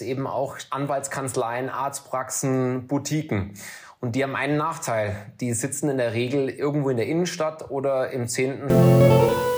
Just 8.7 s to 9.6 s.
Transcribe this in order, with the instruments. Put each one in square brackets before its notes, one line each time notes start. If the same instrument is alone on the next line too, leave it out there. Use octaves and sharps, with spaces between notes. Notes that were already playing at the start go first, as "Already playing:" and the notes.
Already playing: [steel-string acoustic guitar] C3 F3 A3 C4
C#5
C#5
A4
A#4
B4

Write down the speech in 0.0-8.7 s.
eben auch Anwaltskanzleien, Arztpraxen, Boutiquen. Und die haben einen Nachteil. Die sitzen in der Regel irgendwo in der Innenstadt oder im zehnten